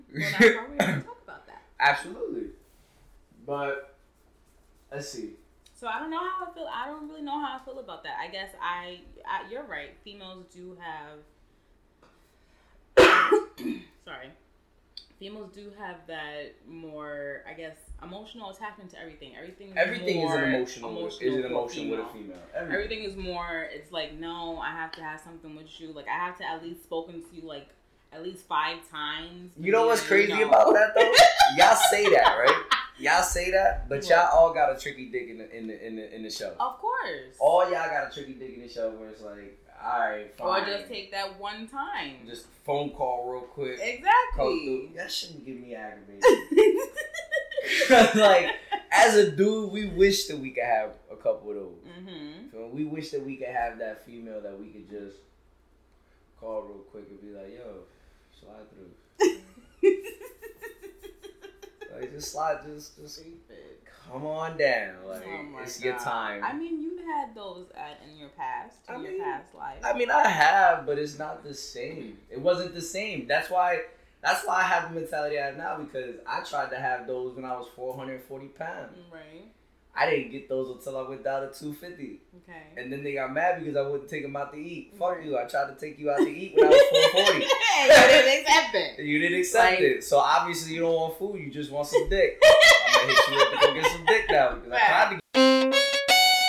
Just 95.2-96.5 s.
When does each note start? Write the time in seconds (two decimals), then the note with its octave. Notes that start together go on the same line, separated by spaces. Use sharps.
95.34 C4
95.73 C#5
96.08 F#5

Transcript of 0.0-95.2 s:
Well, that's why we're gonna talk about that. Absolutely. But let's see. So I don't know how I feel. I don't really know how I feel about that. I guess I, I you're right. Females do have. sorry. Females do have that more, I guess, emotional attachment to everything. Everything. Is Everything is more an emotional, is an emotion with a female. female. Everything. Everything is more. It's like no, I have to have something with you. Like I have to at least spoken to you like at least five times. You know what's crazy know. about that though? y'all say that, right? Y'all say that, but y'all all got a tricky dick in the in the in the, in the show. Of course. All y'all got a tricky dick in the show where it's like, all right, or just take that one time. just phone call real quick. Exactly. That shouldn't get me aggravated. like as a dude, we wish that we could have a couple of those. mm-hmm. So we wish that we could have that female that we could just call real quick and be like, yo, slide through. Like just slide, just just Stupid. come on down. Like Oh it's your time. I mean, you had those at, in your past, in I your mean, past life. I mean, I have, but it's not the same. It wasn't the same. That's why. That's why I have the mentality I have now because I tried to have those when I was 440 pounds. right. I didn't get those until I went down to 250. Okay. And then they got mad because I wouldn't take them out to eat. Fuck Right. you. I tried to take you out to eat when I was 440. you didn't accept it. You didn't accept Like- it. So obviously you don't want food. You just want some dick. I'm gonna hit you up to go get some dick now because I tried to